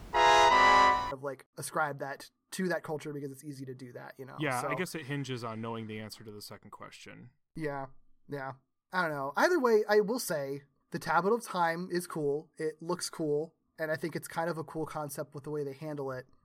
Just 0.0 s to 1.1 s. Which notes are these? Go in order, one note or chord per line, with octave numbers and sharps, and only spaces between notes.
F4 G#4 B4 E5 G#5 A#5
G#3 C4 F#4 D5 B5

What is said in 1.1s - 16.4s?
of like ascribe that to that culture because it's easy to do that you know yeah, I guess it hinges on knowing the answer to the second question. yeah, yeah. I don't know. Either way, I will say the Tablet of Time is cool. It looks cool, and I think it's kind of a cool concept with the way they handle it,